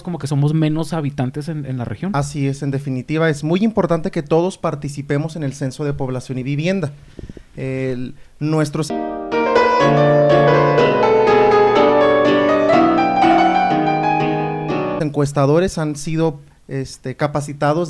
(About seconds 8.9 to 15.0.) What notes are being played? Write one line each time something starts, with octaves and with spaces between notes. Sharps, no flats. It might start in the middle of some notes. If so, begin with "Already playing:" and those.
Already playing: G3 A#3 D#4 G4
A#3 D#4 G4 A#4
C5
B4
D3 F3 A#3 C#5
D5
D3 F3 A#3 C#5
B4
C5
B2 G#3 C4 B4
A4
B2 G#3 C4 G#4
G#4
G#4
G3 B3 D4 A4
D5
C#5
G3 B3 D4 D5
D#5
E5
F#3 B3 E4 F5
G5
G5
F#3 B3 E4 F#5
F5
F#5
G5
D#3 G#3 B3
G5
G#5
D#3 G#3 B3
B2 F#3 B3 D4